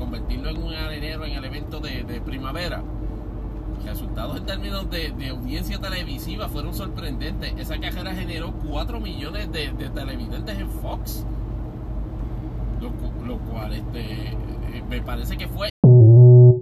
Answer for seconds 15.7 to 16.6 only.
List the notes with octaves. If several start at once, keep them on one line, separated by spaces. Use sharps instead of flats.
B2
A2
A#2
B2